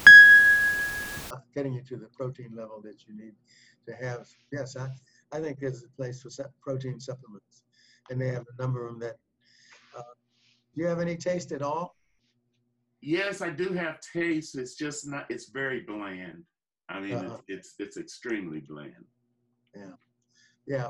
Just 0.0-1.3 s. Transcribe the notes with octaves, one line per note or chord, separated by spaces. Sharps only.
G#6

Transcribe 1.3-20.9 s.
getting you to the protein level that you need to have. Yes, I, I think there's a place for protein supplements, and they have a number of them that. Uh, do you have any taste at all? Yes, I do have taste. It's just not. It's very bland. I mean, uh-huh. it's, it's, it's extremely bland. Yeah, yeah.